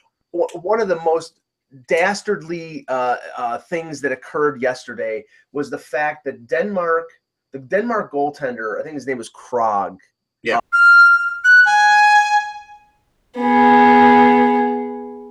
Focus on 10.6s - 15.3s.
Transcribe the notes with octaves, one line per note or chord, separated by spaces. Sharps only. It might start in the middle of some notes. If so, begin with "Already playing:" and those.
F6
F#6
G#5
B3 G#4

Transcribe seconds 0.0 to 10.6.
one of the most dastardly uh, uh, things that occurred yesterday was the fact that Denmark, the Denmark goaltender, I think his name was Krog, Yeah.